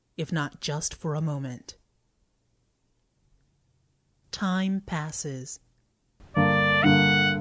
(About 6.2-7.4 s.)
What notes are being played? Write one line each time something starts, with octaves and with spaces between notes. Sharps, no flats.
G2 D3 A#3 D5
G2 D3 A#3 F#5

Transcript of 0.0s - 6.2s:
if not just for a moment. Time passes.